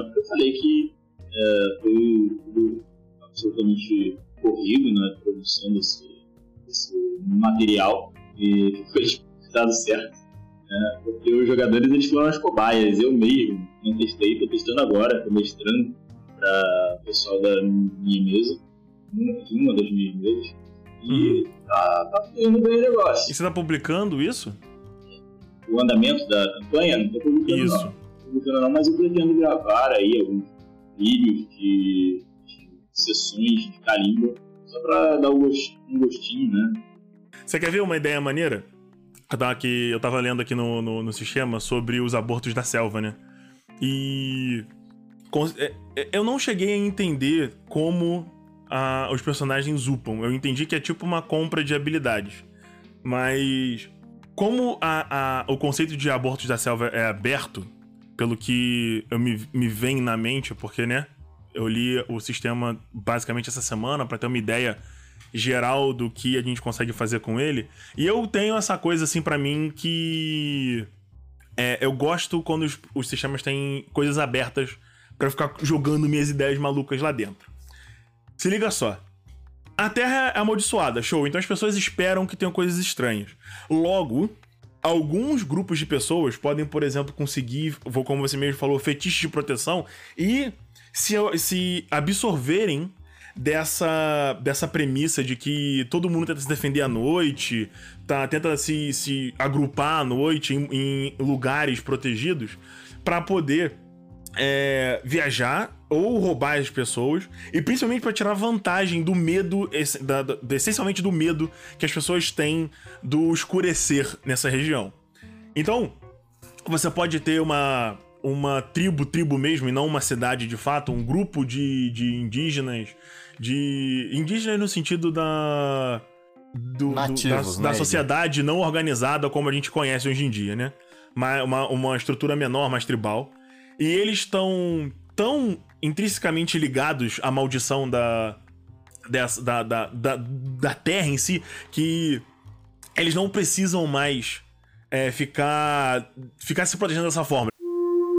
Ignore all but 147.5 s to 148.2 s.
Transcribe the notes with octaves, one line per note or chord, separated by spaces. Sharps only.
F4